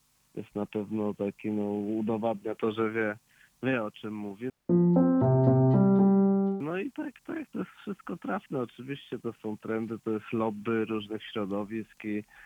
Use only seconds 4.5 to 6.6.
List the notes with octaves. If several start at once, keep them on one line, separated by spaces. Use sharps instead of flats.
F3
C4
C3
C3
G3
G3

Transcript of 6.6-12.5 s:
No i tak, tak, to jest wszystko trafne. Oczywiście to są trendy, to jest lobby różnych środowisk i,